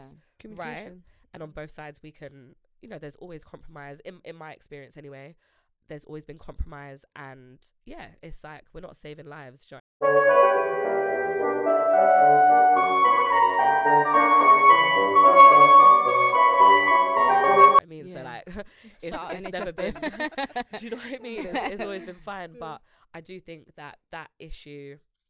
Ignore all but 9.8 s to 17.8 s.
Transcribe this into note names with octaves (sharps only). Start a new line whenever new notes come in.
D3 C#5
C#5
F#3 B3 E4 B4
G4
E2
C#3 G3 A#3 E4
E2
B2 A#3 D4
D3 E5
G3 C#4 F#5
D3
G3 A#3 D4
F#2 C#6
E3 B3 B5
C#6
B5
F#2 A#5
D3 A#3 E4 G5
D3 A#5
D6
A#3 D4 C#6
E2 C#6
C#3 E3 B5
G2
C#6
F#3 C#4 E4
C#6
D3 C#6
G3 B3 D6
B2 C#6
A#3 C#4 E4 B5
C#6
G2 B5
F#3 C#4 E4 C#6
E2 A#5
G5
C#3 G3 C#6
C#6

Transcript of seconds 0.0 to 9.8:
this Communication. and on both sides we can you know there's always compromise in, in my experience anyway there's always been compromise and yeah it's like we're not saving lives do you know